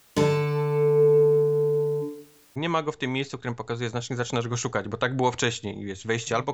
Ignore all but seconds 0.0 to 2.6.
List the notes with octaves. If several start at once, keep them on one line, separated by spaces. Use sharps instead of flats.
D3 A4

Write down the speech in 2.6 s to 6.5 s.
nie ma go w tym miejscu, którym pokazuje znacznik, zaczynasz go szukać, bo tak było wcześniej. Jest wejście albo